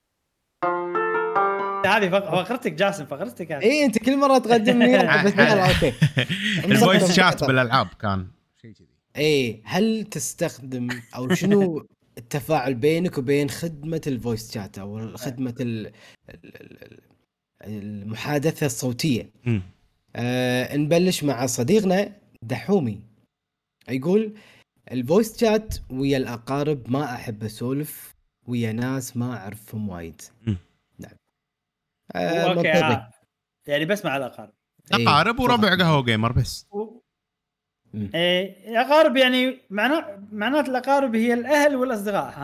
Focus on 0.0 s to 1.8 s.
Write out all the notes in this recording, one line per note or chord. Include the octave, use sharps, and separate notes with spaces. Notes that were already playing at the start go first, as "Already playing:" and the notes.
F3
A4
A#4
G3
B5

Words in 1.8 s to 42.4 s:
هذه فق- فقرتك جاسم فقرتك هذه اي أنت كل مرة تقدمني okay. ال voice chat بالألعاب كان شيء كذي. إيه هل تستخدم أو شنو التفاعل بينك وبين خدمة ال voice chat أو خدمة ال- المحادثة الصوتية. آه نبلش مع صديقنا دحومي. يقول ال voice chat ويا الأقارب ما أحب أسولف ويا ناس ما أعرفهم وايد. نعم. آه okay آه. يعني بس مع الأقارب. إيه، أقارب وربع صح. قهوة Gamer بس. و-. إيه، اقارب يعني معناه معنات الأقارب هي الأهل والأصدقاء.